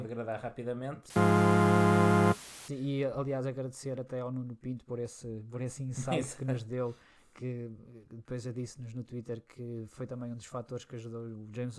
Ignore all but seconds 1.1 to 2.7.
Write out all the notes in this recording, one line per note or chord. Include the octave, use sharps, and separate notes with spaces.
G#2 F3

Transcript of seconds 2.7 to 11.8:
Sim, E aliás, agradecer até ao Nuno Pinto por esse, por esse insight que nos deu. Que depois eu disse-nos no Twitter que foi também um dos fatores que ajudou o James